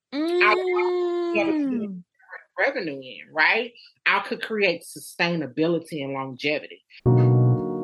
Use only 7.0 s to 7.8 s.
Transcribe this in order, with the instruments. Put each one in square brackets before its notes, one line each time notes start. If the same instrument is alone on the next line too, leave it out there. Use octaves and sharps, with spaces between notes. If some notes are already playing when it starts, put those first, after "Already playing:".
[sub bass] B2 [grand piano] D3 F#3 A#3 D#4 F#4